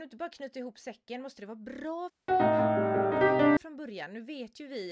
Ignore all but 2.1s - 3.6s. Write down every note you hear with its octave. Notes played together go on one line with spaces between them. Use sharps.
F#4
A2 D#4
A2
G3
G3
C3 D#4
G4
C3
D4